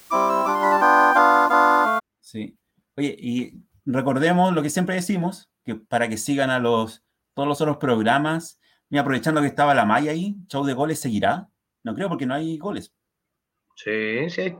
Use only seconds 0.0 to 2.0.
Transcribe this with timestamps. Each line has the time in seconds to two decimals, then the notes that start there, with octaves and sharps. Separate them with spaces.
0.11 G3 C4 E4 D6
0.29 E6
0.45 G3 D4 F4 D6
0.55 C6
0.63 B5
0.72 A5
0.80 B3 D4 F4 G5
1.15 B3 D4 F4 F5
1.50 B3 D4 F4 F5
1.85 A3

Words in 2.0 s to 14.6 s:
Sí. Oye, y recordemos lo que siempre decimos, que para que sigan a los todos los otros programas, aprovechando que estaba la Maya ahí, show de goles seguirá. No creo porque no hay goles. Sí, sí.